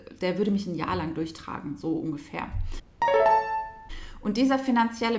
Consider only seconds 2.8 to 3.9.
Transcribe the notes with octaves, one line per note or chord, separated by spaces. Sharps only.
A#5
C#5
A4
E5
A5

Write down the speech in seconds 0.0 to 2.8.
der würde mich ein Jahr lang durchtragen, so ungefähr.